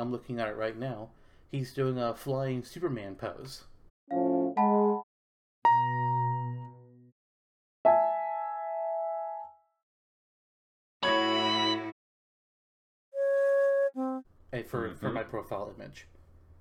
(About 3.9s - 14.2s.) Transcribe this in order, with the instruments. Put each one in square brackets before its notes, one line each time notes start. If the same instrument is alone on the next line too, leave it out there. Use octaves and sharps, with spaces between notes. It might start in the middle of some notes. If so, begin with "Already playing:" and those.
[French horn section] A2 F3 C#4 [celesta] F5
[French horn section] G#3 [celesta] F#5 A5 B5
[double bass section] B2 [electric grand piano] A#5
[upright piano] E5 G#5 A5
[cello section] A2 E4 F#4 [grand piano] C#5 G#6 [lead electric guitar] B5
[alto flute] C#5
C4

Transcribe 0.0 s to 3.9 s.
I'm looking at it right now. He's doing a flying Superman pose